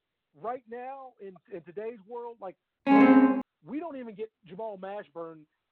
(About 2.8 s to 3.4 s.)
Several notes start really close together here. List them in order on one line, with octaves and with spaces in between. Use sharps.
C#4 G#3 A3 C4